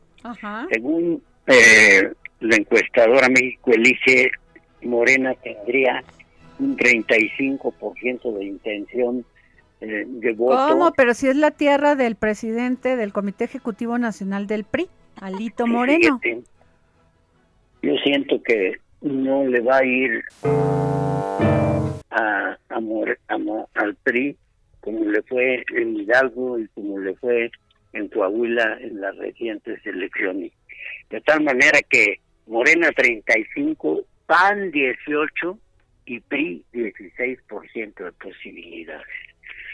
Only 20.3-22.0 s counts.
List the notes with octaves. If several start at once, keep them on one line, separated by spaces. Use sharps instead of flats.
E2 G2 C#3 A4
F#1 A2 D#3 G#4 D5 E5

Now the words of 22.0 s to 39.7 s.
a, a More- a Mo- al PRI como le fue en Hidalgo y como le fue en Coahuila en las recientes elecciones. De tal manera que Morena 35, PAN 18 y PRI 16% de posibilidades.